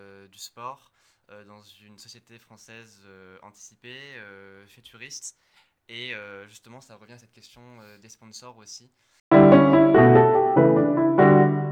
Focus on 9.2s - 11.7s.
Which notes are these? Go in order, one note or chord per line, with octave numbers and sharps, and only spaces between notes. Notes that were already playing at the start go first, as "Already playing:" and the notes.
D3 G3 E4
C#4
E4
B2 A3 F#4
A4
G4
C#3 E3 A3 B4
D4
E4
D3 G3 F#4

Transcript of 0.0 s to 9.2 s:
du sport dans une société française anticipée, futuriste, et justement ça revient à cette question des sponsors aussi.